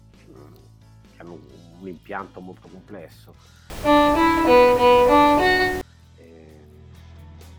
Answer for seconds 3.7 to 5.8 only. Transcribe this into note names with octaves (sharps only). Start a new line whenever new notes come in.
D4
E4
B3
B3
D4
F#4